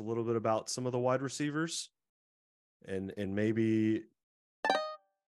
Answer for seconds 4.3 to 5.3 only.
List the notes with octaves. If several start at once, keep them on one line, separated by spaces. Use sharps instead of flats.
A5
G5
D#5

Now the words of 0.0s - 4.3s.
little bit about some of the wide receivers and and maybe